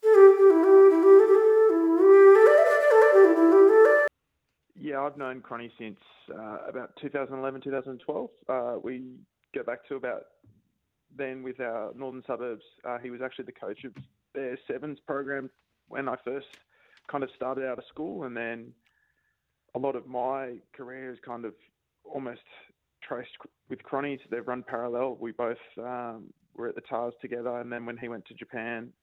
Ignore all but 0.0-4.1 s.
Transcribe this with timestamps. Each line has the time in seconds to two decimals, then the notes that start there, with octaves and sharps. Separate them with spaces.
0.03 A4
0.14 G4
0.36 G4
0.50 E4
0.64 G4
0.90 E4
1.03 G4
1.19 A4
1.27 G4
1.35 A4
1.70 E4
2.02 G4
2.35 A4
2.47 D5
2.58 E5
2.65 B4
2.69 D5
2.80 D5
2.91 A4
3.02 D5
3.13 G4
3.24 E4
3.36 E4
3.52 G4
3.69 A4
3.85 D5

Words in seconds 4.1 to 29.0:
Yeah, I've known Cronny since uh, about 2011, 2012. Uh, we go back to about then with our northern suburbs, uh, he was actually the coach of their sevens program when I first kind of started out of school, and then a lot of my career is kind of almost traced with Cronnies. They've run parallel. We both um, were at the Tahs together, and then when he went to Japan,